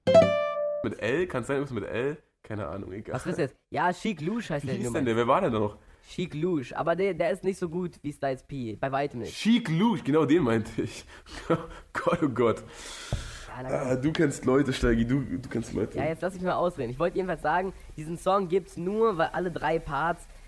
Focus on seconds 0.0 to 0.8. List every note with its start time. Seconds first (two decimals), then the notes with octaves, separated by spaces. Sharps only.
0.07 C5
0.14 E5
0.22 D5